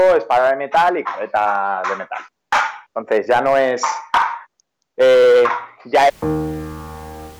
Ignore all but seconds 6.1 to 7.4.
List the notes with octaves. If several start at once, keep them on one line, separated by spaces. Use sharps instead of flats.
D#2